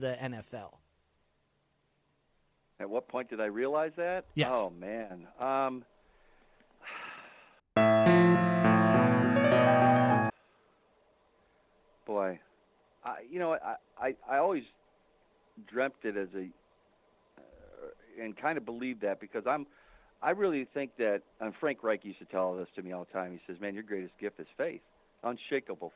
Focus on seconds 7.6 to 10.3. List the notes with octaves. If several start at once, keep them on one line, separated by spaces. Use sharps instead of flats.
A2 E5
F3
F3
A2
B2
B2
C#5
D5
B2 D#5
G5
B2 G5
G5
A2 G#5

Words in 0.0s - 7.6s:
the NFL. At what point did I realize that? Yes. Oh man. Um